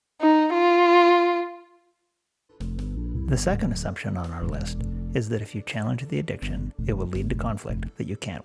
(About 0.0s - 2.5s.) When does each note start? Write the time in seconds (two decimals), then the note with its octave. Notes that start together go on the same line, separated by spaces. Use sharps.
0.21 D#4
0.53 F4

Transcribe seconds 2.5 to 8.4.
The second assumption on our list is that if you challenge the addiction, it will lead to conflict that you can't